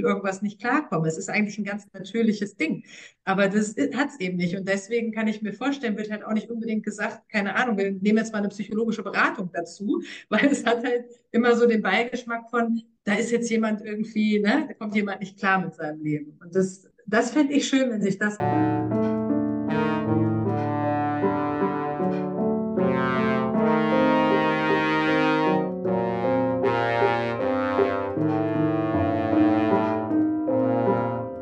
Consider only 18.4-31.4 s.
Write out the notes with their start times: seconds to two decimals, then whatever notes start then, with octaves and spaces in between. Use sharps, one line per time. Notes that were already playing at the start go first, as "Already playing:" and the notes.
Already playing: A#2 D3 F#3
18.52 D#4
18.91 A3
19.29 D4
19.68 D#3 A3
20.06 A2 D#3
20.45 D3 G3
20.83 D5
21.22 G3
21.61 G3
22.00 F#3
22.38 A3
22.77 C3 F#3
23.16 A3
23.54 D#3 A3
23.92 C4
24.30 G4
24.69 G4
25.08 C4
25.46 F#3
25.85 A#2 F#3
26.24 C4
26.62 A#2 G4
27.01 G4
27.39 G2 C4
27.78 G4
28.16 A2 D#3
28.55 D#3
28.93 G2
29.32 D#4
29.71 G3
30.10 D#4
30.48 A#2 C4
30.86 G3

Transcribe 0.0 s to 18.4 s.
irgendwas nicht klarkomme. Es ist eigentlich ein ganz natürliches Ding. Aber das hat es eben nicht. Und deswegen kann ich mir vorstellen, wird halt auch nicht unbedingt gesagt, keine Ahnung, wir nehmen jetzt mal eine psychologische Beratung dazu, weil es hat halt immer so den Beigeschmack von, da ist jetzt jemand irgendwie, ne, da kommt jemand nicht klar mit seinem Leben. Und das das fände ich schön, wenn sich das